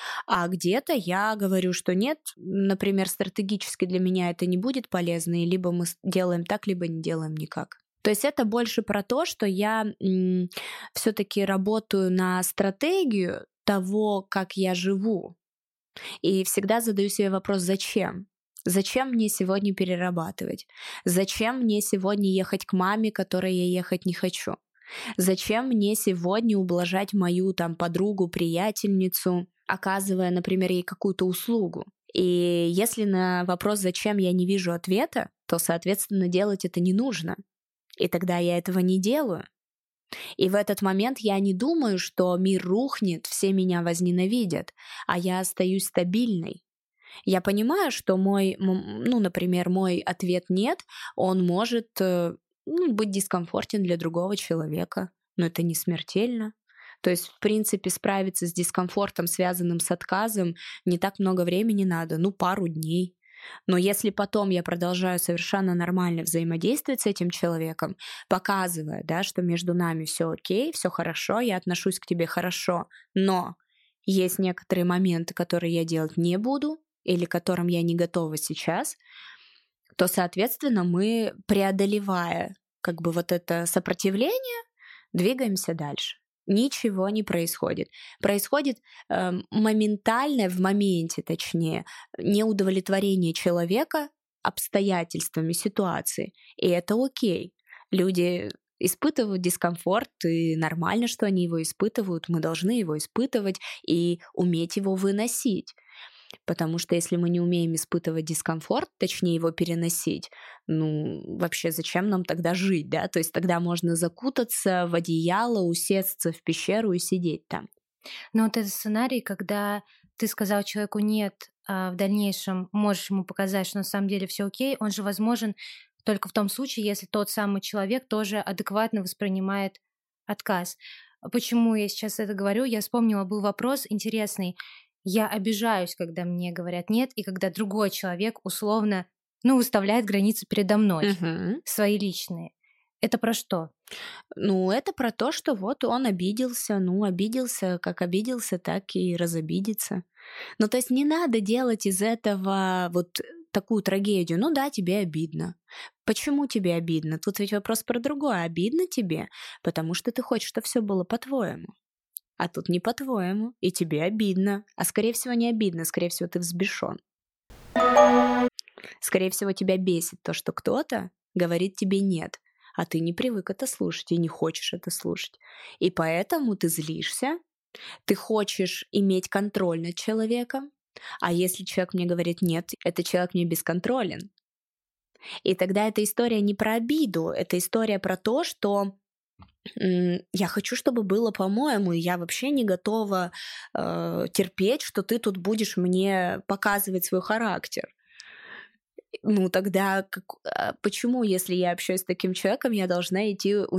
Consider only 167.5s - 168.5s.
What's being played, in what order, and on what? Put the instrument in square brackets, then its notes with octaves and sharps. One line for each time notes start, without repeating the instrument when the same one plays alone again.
[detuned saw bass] B3 [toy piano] E5 D#6
[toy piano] D5 G#5 D6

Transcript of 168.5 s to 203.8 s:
Скорее всего тебя бесит то, что кто-то говорит тебе нет, а ты не привык это слушать и не хочешь это слушать. И поэтому ты злишься, ты хочешь иметь контроль над человеком, а если человек мне говорит нет, этот человек мне бесконтролен. И тогда эта история не про обиду, это история про то, что я хочу, чтобы было по-моему, и я вообще не готова э, терпеть, что ты тут будешь мне показывать свой характер. Ну тогда как, а почему, если я общаюсь с таким человеком, я должна идти у